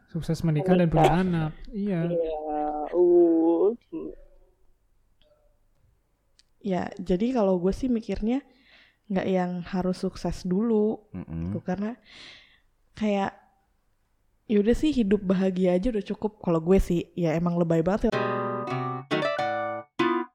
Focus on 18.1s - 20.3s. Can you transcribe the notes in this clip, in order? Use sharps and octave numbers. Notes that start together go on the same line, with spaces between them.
B2 G3 G#3
C3 F#4
D#3 F#3 A3 D#4 F#4
D5 E5
A2 D5 F#5
B3 E4 F4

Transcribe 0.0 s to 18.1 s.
Sukses menikah dan punya anak. Iya. ya uh Ya jadi kalau gue sih mikirnya nggak yang harus sukses dulu Mm-mm. gitu karena kayak yaudah sih hidup bahagia aja udah cukup kalau gue sih ya emang lebay banget sih